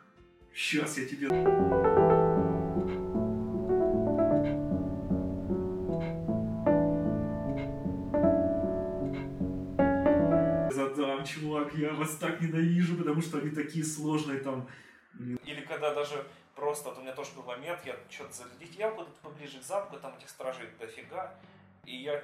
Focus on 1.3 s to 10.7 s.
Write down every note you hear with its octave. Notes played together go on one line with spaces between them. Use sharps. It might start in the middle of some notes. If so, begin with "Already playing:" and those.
Already playing: E3 F#4
G4
F#2
B4
A4
E3 G4
A4
F#2
F#3
A2
F#3
F#4
E4
A2
D4
E4
D3 D4
F#2
F#2
F#3
E3
A2
E3 D4
A2
C#3
F#2
D4
F#2 E4
F#3
C#3
F#2
F#2 C#4
D4
E3
E4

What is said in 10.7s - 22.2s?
задам, чувак, я вас так ненавижу, потому что они такие сложные там. Или когда даже просто, вот у меня тоже был момент, я что-то залетел куда-то поближе к замку, там этих стражей дофига, и я от